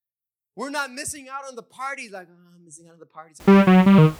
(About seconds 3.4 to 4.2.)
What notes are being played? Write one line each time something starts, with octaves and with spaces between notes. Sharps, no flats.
G3
F#3
G3
D#3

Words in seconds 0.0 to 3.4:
We're not missing out on the parties. Like, oh, I'm missing out on the parties.